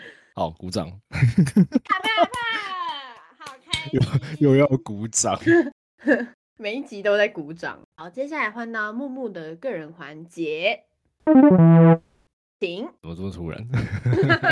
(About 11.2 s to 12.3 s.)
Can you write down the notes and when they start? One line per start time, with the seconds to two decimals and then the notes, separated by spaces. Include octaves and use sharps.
11.27 D#4
11.35 C4
11.43 D4
11.50 F#3
11.58 E3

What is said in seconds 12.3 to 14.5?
请。怎么这么突然？